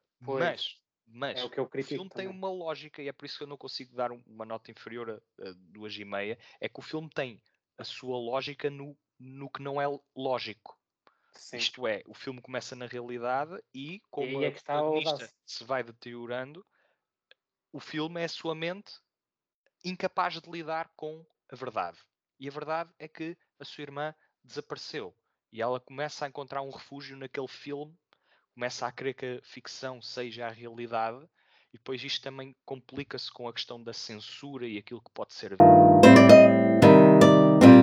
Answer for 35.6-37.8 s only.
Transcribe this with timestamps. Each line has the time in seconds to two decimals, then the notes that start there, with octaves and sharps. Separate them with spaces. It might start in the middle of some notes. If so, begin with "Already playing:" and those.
Already playing: G2 D#3 A3 F4
36.03 A2 G3 C4 C5
36.16 D5
36.29 D#5
36.82 C3 D#3 G3
37.21 D5
37.61 A#2 G3 C4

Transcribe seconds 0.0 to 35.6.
Mas mas é o, que eu o filme também. tem uma lógica e é por isso que eu não consigo dar uma nota inferior a, a duas e meia. É que o filme tem a sua lógica no, no que não é lógico. Sim. Isto é, o filme começa na realidade e como e é a se vai deteriorando, o filme é a sua mente incapaz de lidar com a verdade. E a verdade é que a sua irmã desapareceu. E ela começa a encontrar um refúgio naquele filme começa a crer que a ficção seja a realidade e depois isto também complica-se com a questão da censura e aquilo que pode ser